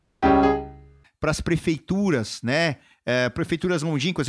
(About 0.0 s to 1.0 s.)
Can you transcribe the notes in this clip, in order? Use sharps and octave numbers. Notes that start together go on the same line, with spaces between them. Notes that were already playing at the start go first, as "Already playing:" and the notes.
C#2 C#3 G3 C#4 G4
G#4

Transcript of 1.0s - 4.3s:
para as prefeituras, né? É, prefeituras longínquas.